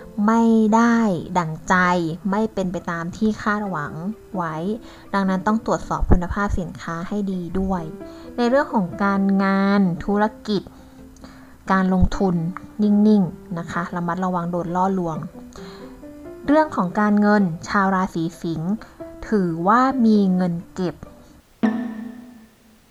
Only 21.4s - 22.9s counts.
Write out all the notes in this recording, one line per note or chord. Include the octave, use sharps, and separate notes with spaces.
A3 B3 A6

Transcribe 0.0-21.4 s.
ไม่ได้ดั่งใจไม่เป็นไปตามที่คาดหวังไว้ดังนั้นต้องตรวจสอบคุณภาพสินค้าให้ดีด้วยในเรื่องของการงานธุรกิจการลงทุนนิ่งๆนะคะระมัดระวังโดนล่อลวงเรื่องของการเงินชาวราศีสิงห์ถือว่ามีเงินเก็บ